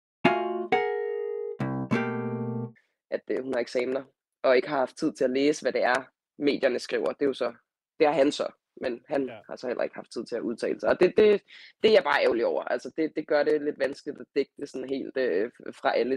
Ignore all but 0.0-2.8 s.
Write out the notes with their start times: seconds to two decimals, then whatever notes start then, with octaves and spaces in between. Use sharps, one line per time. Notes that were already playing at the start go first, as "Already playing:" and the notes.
0.25 A3 F4 F#4 D#5 F5 G#5
0.72 G#4 A#4 F#5
1.60 C2
1.91 B2 A3 A#3 G4